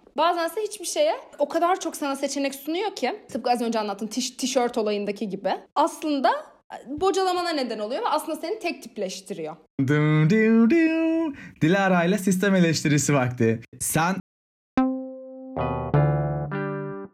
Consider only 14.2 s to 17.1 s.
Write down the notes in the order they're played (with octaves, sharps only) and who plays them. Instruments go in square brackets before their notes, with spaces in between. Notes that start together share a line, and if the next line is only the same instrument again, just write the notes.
[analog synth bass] C4
[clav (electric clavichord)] D#2 B2 B4
[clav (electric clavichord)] D2 E3 F4 [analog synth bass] D3
[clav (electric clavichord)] G3 D4 G4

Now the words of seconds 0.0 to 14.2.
Bazense hiçbir şeye o kadar çok sana seçenek sunuyor ki tıpkı az önce anlattığım tiş- tişört olayındaki gibi. Aslında bocalamana neden oluyor ve aslında seni tek tipleştiriyor. Dım, dım, dım. Dilara ile sistem eleştirisi vakti. Sen